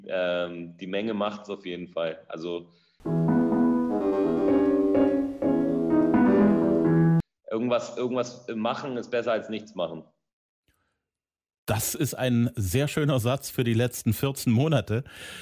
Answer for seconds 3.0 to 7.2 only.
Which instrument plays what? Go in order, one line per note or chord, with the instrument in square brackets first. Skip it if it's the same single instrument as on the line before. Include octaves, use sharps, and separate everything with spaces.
[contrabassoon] E2 [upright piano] E3
[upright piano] B3
B3
[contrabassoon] G#2
G2
G2
E2
G2
[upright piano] C#4
C#4
[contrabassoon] E2 [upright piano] C#4
[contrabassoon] E2
[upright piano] D#4
B3
[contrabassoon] G2 [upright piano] G3
[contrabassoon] E2 [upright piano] G#3
[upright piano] G3
E3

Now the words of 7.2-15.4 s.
irgendwas, irgendwas machen ist besser als nichts machen. Das ist ein sehr schöner Satz für die letzten 14 Monate.